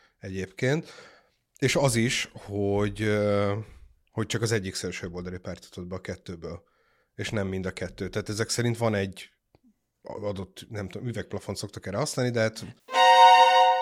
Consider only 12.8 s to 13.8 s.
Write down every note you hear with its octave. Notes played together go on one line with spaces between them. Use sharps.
C5 F#5 A#5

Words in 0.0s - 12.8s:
egyébként. És az is, hogy, hogy csak az egyik szélső oldali párt be a kettőből, és nem mind a kettő. Tehát ezek szerint van egy adott, nem tudom, üvegplafon szoktak erre használni, de hát...